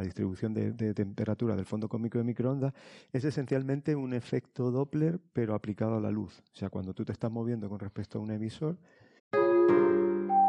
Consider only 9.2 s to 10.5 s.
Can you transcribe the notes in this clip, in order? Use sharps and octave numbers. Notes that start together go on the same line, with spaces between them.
F4 G#4 C#5
G2 A#4 C5
G5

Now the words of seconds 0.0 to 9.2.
distribución de, de, temperatura del fondo cósmico de microondas, es esencialmente un efecto Doppler, pero aplicado a la luz. O sea, cuando tú te estás moviendo con respecto a un emisor,